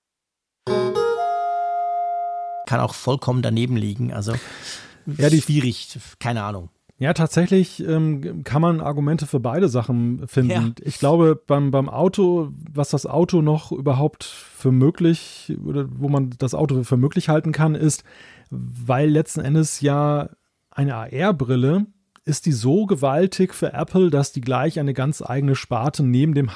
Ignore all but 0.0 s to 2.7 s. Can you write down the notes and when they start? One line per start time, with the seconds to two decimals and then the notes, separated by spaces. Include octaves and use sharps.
0.67 B2 G#3
0.95 G#4 A#4
1.17 F5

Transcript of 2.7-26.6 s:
kann auch vollkommen daneben liegen. Also ja, die, schwierig, keine Ahnung. Ja, tatsächlich ähm, kann man Argumente für beide Sachen finden. Ja. Ich glaube, beim, beim Auto, was das Auto noch überhaupt für möglich oder wo man das Auto für möglich halten kann, ist, weil letzten Endes ja eine AR-Brille ist die so gewaltig für Apple, dass die gleich eine ganz eigene Sparte neben dem